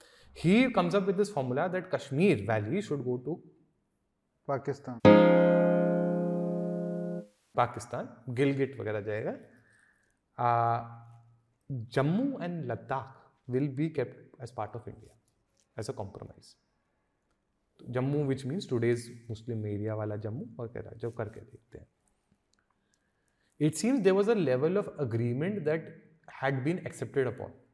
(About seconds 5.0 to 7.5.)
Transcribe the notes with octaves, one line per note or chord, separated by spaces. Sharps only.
F3 G#3 C#4 D#4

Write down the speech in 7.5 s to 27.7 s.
Pakistan Gilgit वगैरह जाएगा। Jammu and Ladakh will be kept as part of India as a compromise Jammu which means today's Muslim area वाला जम्मू वगैरह, जो करके देखते हैं। It seems there was a level of agreement that had been accepted upon,